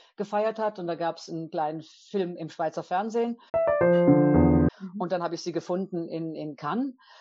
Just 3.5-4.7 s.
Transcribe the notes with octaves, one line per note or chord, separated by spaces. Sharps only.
E5
D5
F3 C5
D3
E2